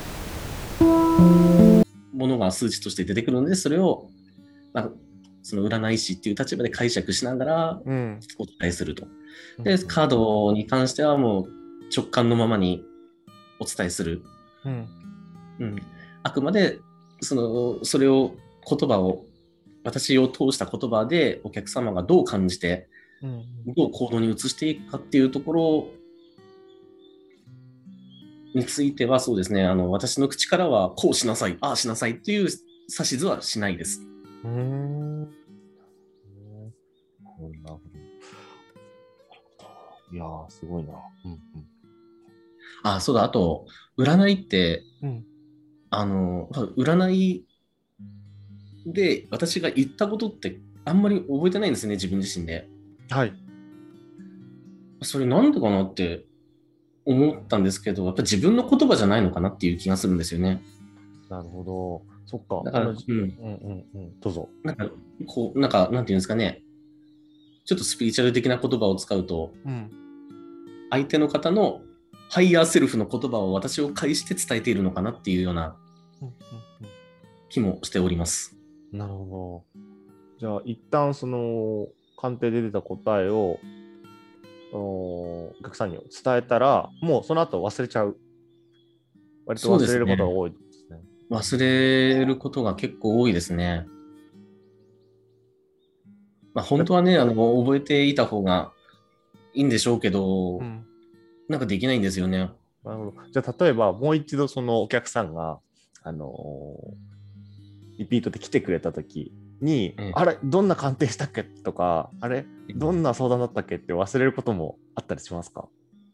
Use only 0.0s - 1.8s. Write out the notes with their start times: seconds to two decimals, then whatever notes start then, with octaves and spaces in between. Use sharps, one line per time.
0.81 E4
1.19 F3
1.59 A3